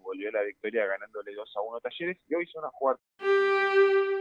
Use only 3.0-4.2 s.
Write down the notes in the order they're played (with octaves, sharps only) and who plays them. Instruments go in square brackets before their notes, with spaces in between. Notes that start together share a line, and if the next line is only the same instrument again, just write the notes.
[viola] G4